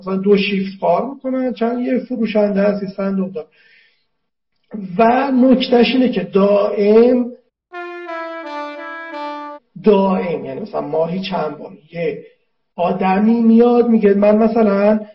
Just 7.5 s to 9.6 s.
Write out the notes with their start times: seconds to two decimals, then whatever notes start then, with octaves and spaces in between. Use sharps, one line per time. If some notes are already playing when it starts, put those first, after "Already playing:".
7.72 F4
8.07 E4
8.42 D4
8.76 E4
9.11 D4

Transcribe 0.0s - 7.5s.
مثلا دو شیفت کار می‌کنن چند یه فروشنده هستی صندوق دار. و نکتهش اینه که دائم